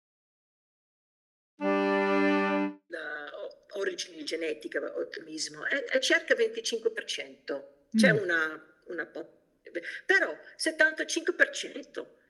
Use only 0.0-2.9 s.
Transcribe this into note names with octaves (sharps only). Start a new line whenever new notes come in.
G3 D4